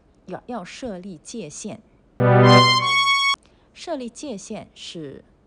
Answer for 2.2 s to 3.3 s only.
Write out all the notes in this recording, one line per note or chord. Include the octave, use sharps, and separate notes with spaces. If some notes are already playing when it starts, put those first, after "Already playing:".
Already playing: B2 G3 B3
C6
C#6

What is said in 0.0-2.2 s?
要要设立界限，